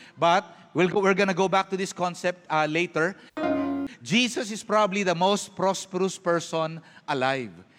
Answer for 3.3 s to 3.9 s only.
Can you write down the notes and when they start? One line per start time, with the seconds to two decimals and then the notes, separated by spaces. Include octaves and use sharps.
3.37 D#4
3.43 F#2 F4